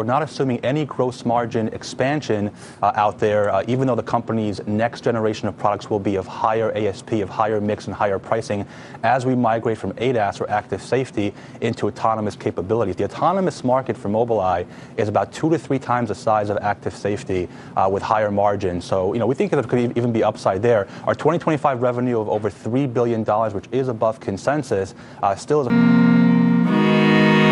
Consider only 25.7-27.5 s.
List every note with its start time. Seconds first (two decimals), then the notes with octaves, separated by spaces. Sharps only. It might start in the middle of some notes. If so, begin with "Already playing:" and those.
Already playing: C3 F3 A#3
26.67 D#3 G#3 B3 D#4 F#4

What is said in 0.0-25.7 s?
we're not assuming any gross margin expansion uh, out there, uh, even though the company's next generation of products will be of higher ASP, of higher mix and higher pricing as we migrate from ADAS or active safety into autonomous capabilities. The autonomous market for Mobileye is about two to three times the size of active safety uh, with higher margins. So, you know, we think there could even be upside there. Our 2025 revenue of over $3 billion, which is above consensus, uh, still is a